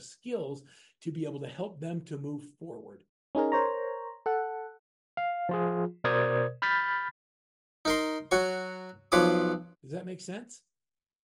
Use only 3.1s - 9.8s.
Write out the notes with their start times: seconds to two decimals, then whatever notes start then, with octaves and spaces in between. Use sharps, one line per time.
3.35 C#4 D#4 G#4 A#4
3.52 A#4 C5 C#5 A#5
4.26 A4 F#5
5.17 F5
5.49 F3 F4 G#4
6.04 B2 A#4 C5 D5 D#6 G#6
6.62 B5 F6 G6 A6 B6
7.85 D#4 A#4 C6
8.31 F#3 F#4 C#5 C#6
9.12 B1 F3 B4 C#5 D6 D#6